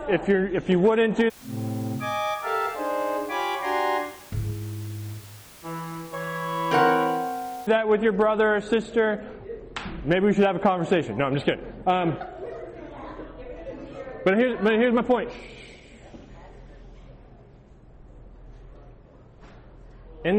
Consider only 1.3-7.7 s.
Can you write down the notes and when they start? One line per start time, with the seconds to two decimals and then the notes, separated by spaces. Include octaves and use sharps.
1.44 A2 C3
2.01 D#5 G#5 D6
2.43 G4 A4 A#4 E5 F5 A5
2.76 D4 D#4 G#4 C5
3.29 F4 G4 C#5 G#5 B5 D6
3.62 D4 F#4 G4 G#5 A#5 C6
4.32 G#2 E4
5.64 E3
6.13 E3 C#5
6.71 C4 A#4 F#5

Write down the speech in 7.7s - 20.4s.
that with your brother or sister, maybe we should have a conversation. No, I'm just kidding. Um, but here's but here's my point. In